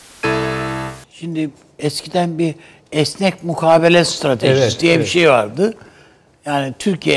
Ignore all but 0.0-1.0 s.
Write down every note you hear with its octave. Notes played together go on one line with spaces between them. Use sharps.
C2 E4 A4 G#6 D#7